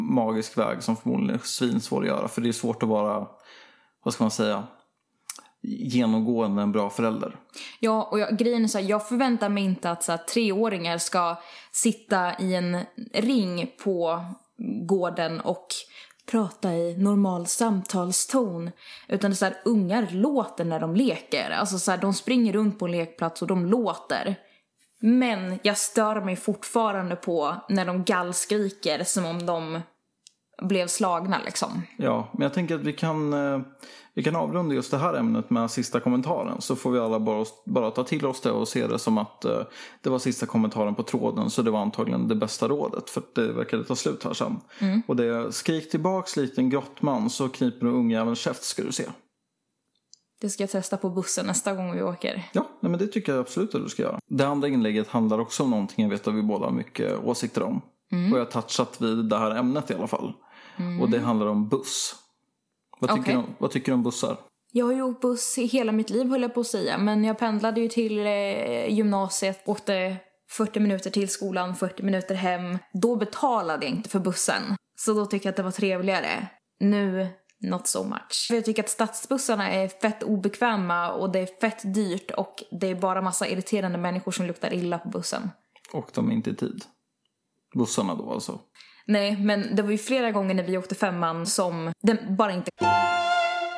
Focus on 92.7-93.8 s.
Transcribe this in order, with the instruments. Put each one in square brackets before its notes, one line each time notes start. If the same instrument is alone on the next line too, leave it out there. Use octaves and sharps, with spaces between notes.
[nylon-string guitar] F4 A5 [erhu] F5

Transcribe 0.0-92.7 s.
magisk väg som förmodligen är svinsvår att göra. För det är svårt att vara, vad ska man säga, genomgående en bra förälder. Ja, och jag, grejen är så här, jag förväntar mig inte att så här, treåringar ska sitta i en ring på gården och prata i normal samtalston. Utan det är så här, ungar låter när de leker. Alltså så här, de springer runt på en lekplats och de låter. Men jag stör mig fortfarande på när de gallskriker som om de blev slagna liksom. Ja, men jag tänker att vi kan, eh, vi kan avrunda just det här ämnet med sista kommentaren. Så får vi alla bara, bara ta till oss det och se det som att eh, det var sista kommentaren på tråden. Så det var antagligen det bästa rådet. För det verkade ta slut här sen. Och det är skrik tillbaks liten grottman så kniper du ungjäveln käft ska du se. Det ska jag testa på bussen nästa gång vi åker. Ja, nej, men det tycker jag absolut att du ska göra. Det andra inlägget handlar också om någonting jag vet att vi båda har mycket åsikter om. Och jag har touchat vid det här ämnet i alla fall. Och det handlar om buss. Vad tycker, Okej. du, om, vad tycker du om bussar? Jag har ju åkt buss i hela mitt liv höll jag på att säga. Men jag pendlade ju till eh, gymnasiet, åkte 40 minuter till skolan, 40 minuter hem. Då betalade jag inte för bussen. Så då tycker jag att det var trevligare. Nu, not so much. För Jag tycker att stadsbussarna är fett obekväma och det är fett dyrt och det är bara massa irriterande människor som luktar illa på bussen. Och de är inte i tid. Bussarna då alltså. Nej, men det var ju flera gånger när vi åkte femman som den bara inte